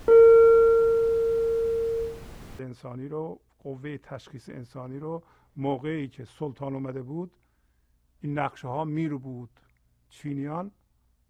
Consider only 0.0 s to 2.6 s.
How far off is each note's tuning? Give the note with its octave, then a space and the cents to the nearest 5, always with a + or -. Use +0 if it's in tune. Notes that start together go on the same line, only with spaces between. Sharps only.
A#4 -30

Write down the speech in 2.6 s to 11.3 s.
انسانی رو قوه تشخیص انسانی رو موقعی که سلطان اومده بود این نقشه ها میرو بود. چینیان